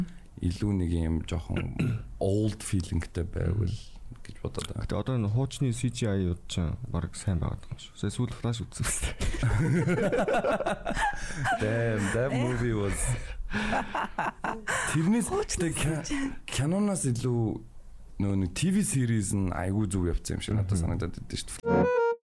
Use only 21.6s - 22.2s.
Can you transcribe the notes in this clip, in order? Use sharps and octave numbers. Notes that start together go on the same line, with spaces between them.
F2 D3 F#3 A#3 A#4
B4
A#4